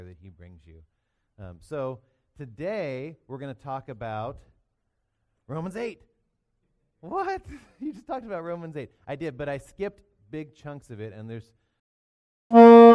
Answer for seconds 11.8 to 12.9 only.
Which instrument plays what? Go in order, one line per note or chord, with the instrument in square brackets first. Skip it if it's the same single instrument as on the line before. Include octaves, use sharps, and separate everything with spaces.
[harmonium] A#3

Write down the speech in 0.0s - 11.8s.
that He brings you. Um, so today we're going to talk about Romans 8. What? you just talked about Romans 8. I did, but I skipped big chunks of it, and there's